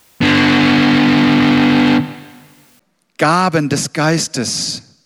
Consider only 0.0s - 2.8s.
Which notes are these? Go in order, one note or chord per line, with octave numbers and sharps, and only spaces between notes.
D3 B3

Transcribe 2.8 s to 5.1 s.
Gaben des Geistes,